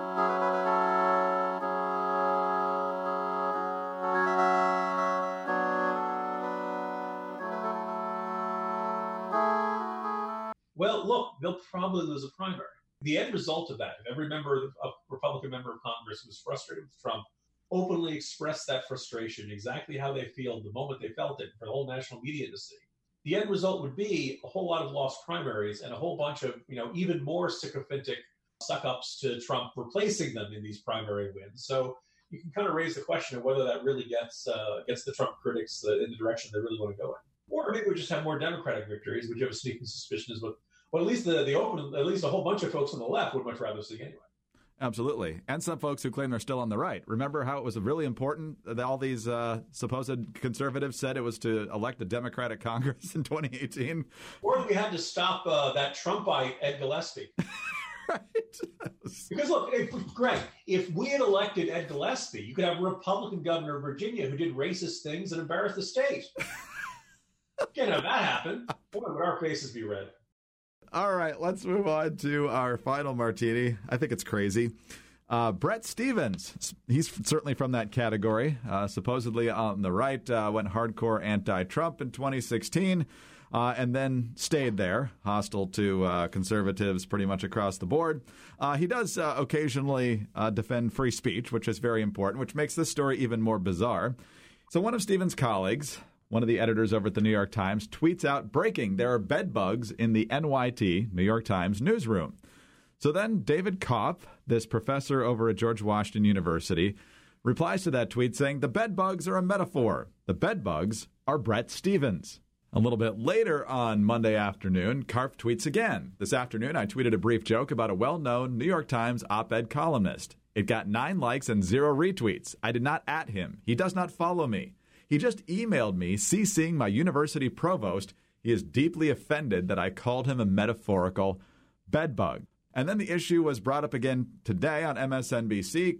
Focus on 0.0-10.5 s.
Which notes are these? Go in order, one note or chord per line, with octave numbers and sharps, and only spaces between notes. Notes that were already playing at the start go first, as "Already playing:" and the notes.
Already playing: F#3 C#4 E4
G#4
B4
B4
B4
A4
F#3 C#4 E4 G#4
G#4
F#3 C#4 F#4
A4
C#5
E5
E5
E5
E5
F#3 B3 D4 C#5
A4
B4
F#3 A3 E4 C#5
B4
A4
A4
A4
A3 E4 G#4
F#4
G#4
A4